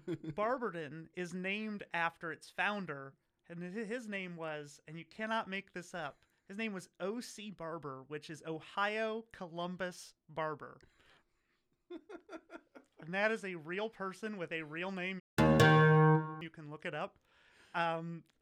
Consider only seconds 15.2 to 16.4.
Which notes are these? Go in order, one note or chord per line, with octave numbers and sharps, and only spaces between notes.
D#2
D#3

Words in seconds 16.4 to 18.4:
You can look it up. Um,